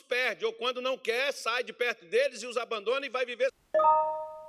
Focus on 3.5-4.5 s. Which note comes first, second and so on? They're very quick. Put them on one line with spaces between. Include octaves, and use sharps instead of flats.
D#5 D#6 A#5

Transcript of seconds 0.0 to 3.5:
perde, ou quando não quer, sai de perto deles e os abandona e vai viver